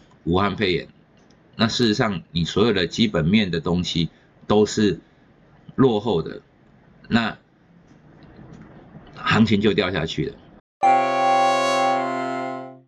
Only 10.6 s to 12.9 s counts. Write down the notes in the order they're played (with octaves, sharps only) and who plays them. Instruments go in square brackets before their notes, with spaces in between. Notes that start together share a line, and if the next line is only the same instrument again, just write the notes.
[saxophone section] C3 C4 F4 [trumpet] C#5 [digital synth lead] G5